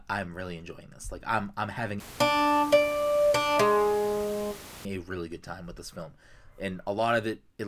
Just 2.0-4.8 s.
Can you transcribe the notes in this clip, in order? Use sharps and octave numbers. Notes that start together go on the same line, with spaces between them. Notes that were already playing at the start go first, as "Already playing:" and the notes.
D4
D5
D4
G#3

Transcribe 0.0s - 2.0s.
I'm really enjoying this. Like, I'm I'm having